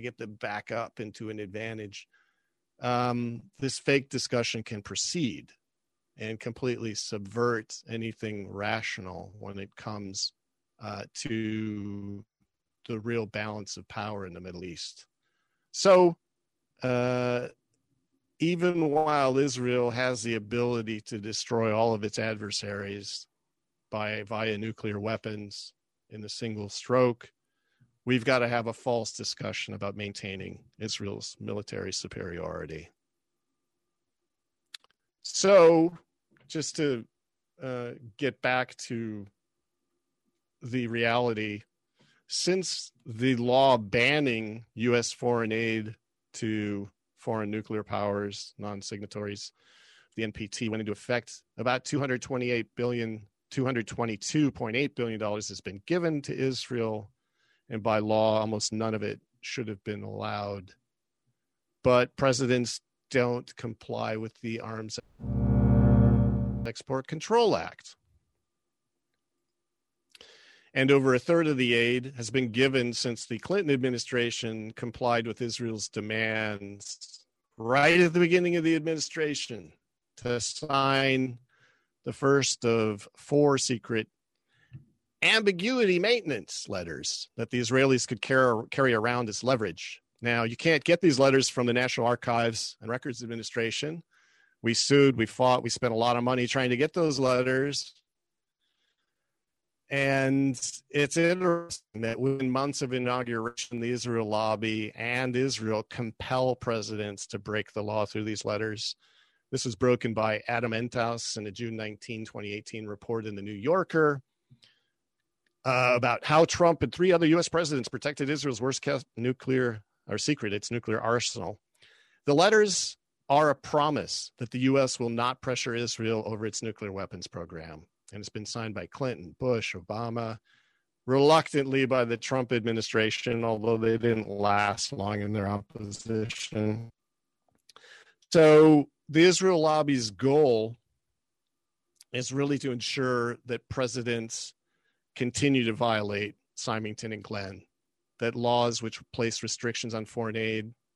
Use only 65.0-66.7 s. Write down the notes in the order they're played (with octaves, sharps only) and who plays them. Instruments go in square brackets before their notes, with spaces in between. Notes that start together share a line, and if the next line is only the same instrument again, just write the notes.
[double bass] C2 A#2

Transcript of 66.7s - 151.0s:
Export Control Act and over a third of the aid has been given since the Clinton administration complied with Israel's demands right at the beginning of the administration to sign the first of four secret ambiguity maintenance letters that the Israelis could carry, around as leverage. Now, you can't get these letters from the National Archives and Records Administration. We sued, we fought, we spent a lot of money trying to get those letters. And it's interesting that within months of inauguration, the Israel lobby and Israel compel presidents to break the law through these letters. This was broken by Adam Entous in a June 19, 2018 report in the New Yorker. uh, about how Trump and three other U.S. presidents protected Israel's worst kept nuclear or secret, its nuclear arsenal. The letters are a promise that the U.S. will not pressure Israel over its nuclear weapons program. And it's been signed by Clinton, Bush, Obama, reluctantly by the Trump administration, although they didn't last long in their opposition. So the Israel lobby's goal is really to ensure that presidents continue to violate Symington and Glenn, that laws which place restrictions on foreign aid